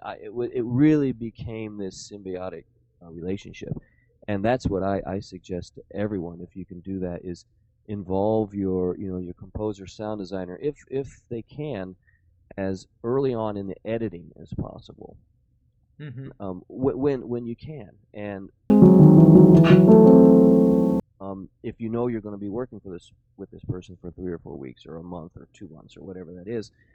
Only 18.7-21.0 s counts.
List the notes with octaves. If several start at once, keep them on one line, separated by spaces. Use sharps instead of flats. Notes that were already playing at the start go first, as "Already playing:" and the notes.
Already playing: G#3 C4
F#3
D#3
E3
F#3
E3
F#3
A3
C4